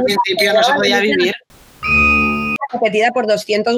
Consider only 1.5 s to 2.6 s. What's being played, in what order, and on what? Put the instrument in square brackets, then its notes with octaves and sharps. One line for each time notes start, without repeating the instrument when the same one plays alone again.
[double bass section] D2 [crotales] D#6 D7 D#7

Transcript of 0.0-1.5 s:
al principio no se podía vivir.